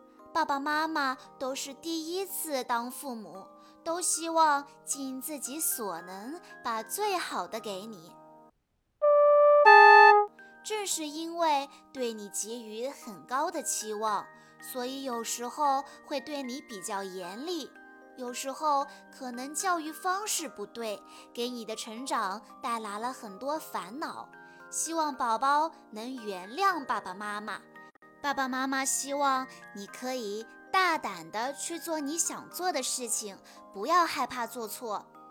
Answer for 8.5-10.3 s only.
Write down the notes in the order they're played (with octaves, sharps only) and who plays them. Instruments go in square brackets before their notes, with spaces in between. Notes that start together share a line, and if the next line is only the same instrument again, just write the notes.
[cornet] D5
[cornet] G#4 [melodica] A5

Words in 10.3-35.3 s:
正是因为对你给予很高的期望，所以有时候会对你比较严厉。”有时候可能教育方式不对，给你的成长带来了很多烦恼。希望宝宝能原谅爸爸妈妈。爸爸妈妈希望你可以大胆的去做你想做的事情，不要害怕做错，